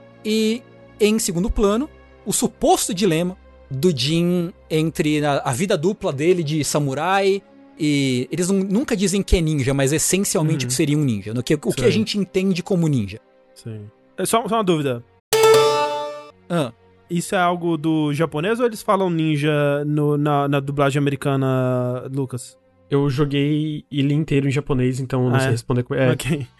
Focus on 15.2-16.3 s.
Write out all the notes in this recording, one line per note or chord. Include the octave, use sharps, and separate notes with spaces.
A4
A4
D4